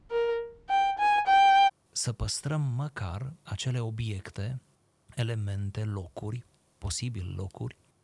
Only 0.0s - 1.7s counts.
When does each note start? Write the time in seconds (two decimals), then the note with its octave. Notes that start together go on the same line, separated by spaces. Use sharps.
0.11 A#4
0.69 G5
0.98 G#5
1.27 G5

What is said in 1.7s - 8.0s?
să păstrăm măcar acele obiecte, elemente, locuri, posibil locuri,